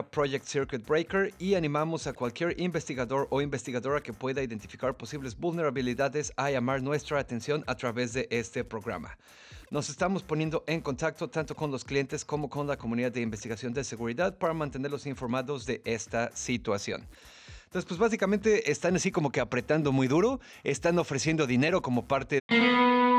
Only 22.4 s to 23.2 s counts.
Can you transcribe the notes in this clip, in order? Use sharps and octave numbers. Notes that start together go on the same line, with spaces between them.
A#3
B3